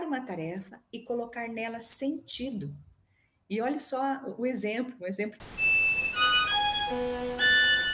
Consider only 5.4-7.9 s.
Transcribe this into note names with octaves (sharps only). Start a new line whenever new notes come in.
E7
D#6 F#6
G#5 G#6
B3
F#6 A6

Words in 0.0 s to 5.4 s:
uma tarefa e colocar nela sentido. E olha só o exemplo, um exemplo